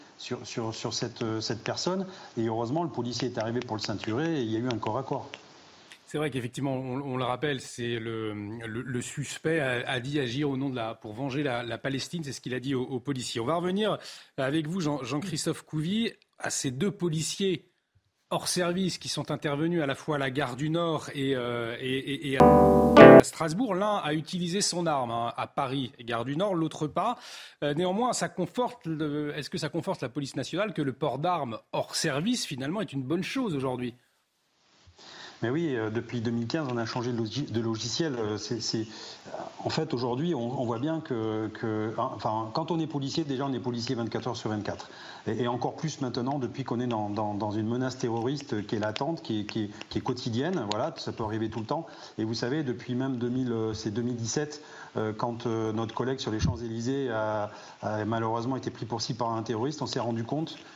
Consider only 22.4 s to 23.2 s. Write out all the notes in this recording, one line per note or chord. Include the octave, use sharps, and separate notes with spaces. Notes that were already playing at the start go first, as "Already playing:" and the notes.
Already playing: D#2 D3 G3 B3
C3 E3 A3 D4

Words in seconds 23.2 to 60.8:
à Strasbourg. L'un a utilisé son arme hein, à Paris, gare du Nord, l'autre pas. Euh, néanmoins, ça conforte. Est-ce que ça conforte la police nationale que le port d'armes hors service finalement est une bonne chose aujourd'hui? Mais oui, euh, depuis 2015, on a changé de logiciel. Euh, En fait, aujourd'hui, on, voit bien que, hein, enfin, quand on est policier, déjà, on est policier 24 heures sur 24. Et, encore plus maintenant, depuis qu'on est dans, une menace terroriste qui est latente, qui est, quotidienne. Voilà, ça peut arriver tout le temps. Et vous savez, depuis même 2000, euh, 2017, quand notre collègue sur les Champs-Élysées a, a malheureusement été pris pour cible par un terroriste, on s'est rendu compte